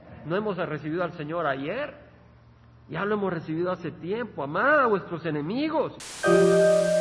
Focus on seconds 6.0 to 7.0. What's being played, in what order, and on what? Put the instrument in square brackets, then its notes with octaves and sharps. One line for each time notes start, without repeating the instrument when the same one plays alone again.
[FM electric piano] F3 F4 G4 D5 D#5 G6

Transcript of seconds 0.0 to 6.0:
No hemos recibido al Señor ayer, ya lo hemos recibido hace tiempo. Amad a vuestros enemigos.